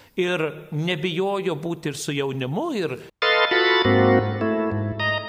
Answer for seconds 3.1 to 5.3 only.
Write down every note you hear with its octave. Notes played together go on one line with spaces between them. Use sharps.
A4 B4 D#5 F5 C6 A6
F4 F#4 A4 B5 A6
G#2 A#3 C4 F#4
A3 E4
G#2
D#5 A#5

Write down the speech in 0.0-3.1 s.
ir nebijojo būti ir su jaunimu, ir